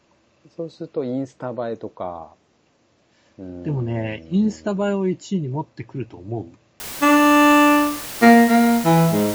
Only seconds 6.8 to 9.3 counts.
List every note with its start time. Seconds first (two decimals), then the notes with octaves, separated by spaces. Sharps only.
7.02 D4
8.22 A#3
8.49 A#3
8.85 E3
9.12 G#2